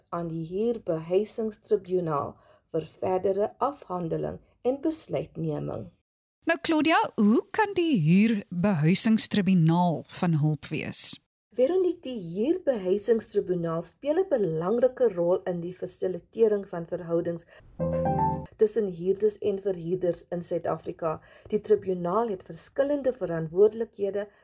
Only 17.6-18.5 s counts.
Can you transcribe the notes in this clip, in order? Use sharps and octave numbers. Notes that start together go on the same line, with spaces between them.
E2 C5
C5
D3 G3 G5
A5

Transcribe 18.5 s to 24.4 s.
tussen huurders en verhuurders in Suid-Afrika. Die tribunaal het verskillende verantwoordelikhede,